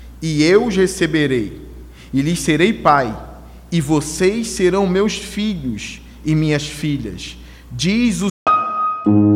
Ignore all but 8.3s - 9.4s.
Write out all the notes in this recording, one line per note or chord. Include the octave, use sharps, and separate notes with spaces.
D#6
G#2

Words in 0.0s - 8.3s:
e eu os receberei, e lhes serei pai, e vocês serão meus filhos e minhas filhas. Diz o